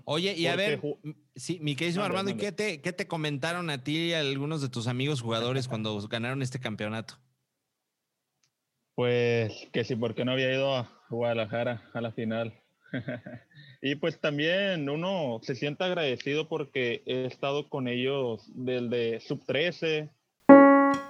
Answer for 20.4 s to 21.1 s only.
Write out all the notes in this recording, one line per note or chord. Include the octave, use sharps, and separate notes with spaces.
C#4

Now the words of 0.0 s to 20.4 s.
Oye, y a ver, sí, mi querido Armando, ¿y qué te, qué te comentaron a ti y a algunos de tus amigos jugadores cuando ganaron este campeonato? Pues que sí, porque no había ido a Guadalajara a la final. y pues también uno se siente agradecido porque he estado con ellos desde sub 13.